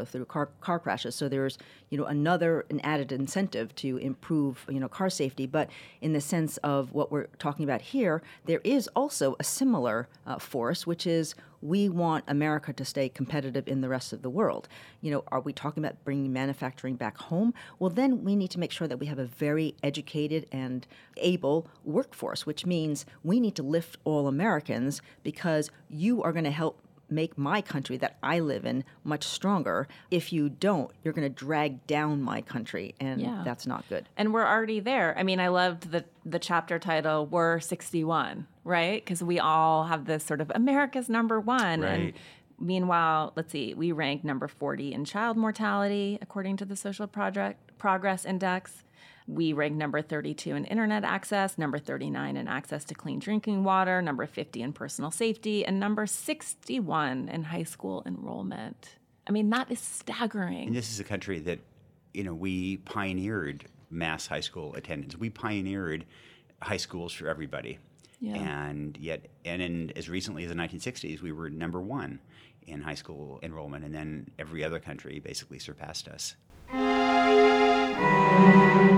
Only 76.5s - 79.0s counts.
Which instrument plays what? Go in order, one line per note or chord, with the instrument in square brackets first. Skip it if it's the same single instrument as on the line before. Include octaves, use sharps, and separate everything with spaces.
[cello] C4 [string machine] G#4 F5
[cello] D#3 B4 [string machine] F#3 G3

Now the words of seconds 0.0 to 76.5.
through car car crashes so there's you know another an added incentive to improve you know car safety but in the sense of what we're talking about here there is also a similar uh, force which is we want America to stay competitive in the rest of the world. You know, are we talking about bringing manufacturing back home? Well, then we need to make sure that we have a very educated and able workforce, which means we need to lift all Americans because you are going to help make my country that I live in much stronger. If you don't, you're going to drag down my country, and Yeah. that's not good. And we're already there. I mean, I loved the the chapter title "We're 61," right? Because we all have this sort of America's number one. And Right. meanwhile, let's see, we rank number 40 in child mortality according to the Social Project Progress Index. We rank number 32 in internet access, number 39 in access to clean drinking water, number 50 in personal safety, and number 61 in high school enrollment. I mean, that is staggering. And this is a country that, you know, we pioneered mass high school attendance. We pioneered high schools for everybody. Yeah. And yet, and in, as recently as the 1960s, we were number one in high school enrollment, and then every other country basically surpassed us.